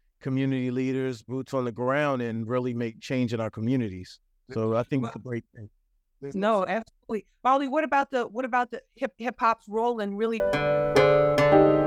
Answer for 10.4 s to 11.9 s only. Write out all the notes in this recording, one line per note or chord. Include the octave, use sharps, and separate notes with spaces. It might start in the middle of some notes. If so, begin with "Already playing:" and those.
Already playing: G3 B4 D5
D3
D3 G#4 C5
D3
D#4 G4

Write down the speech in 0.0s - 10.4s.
community leaders, boots on the ground, and really make change in our communities. So I think it's a great thing. No, absolutely. Marley, what about the what about the hip hip hop's role in really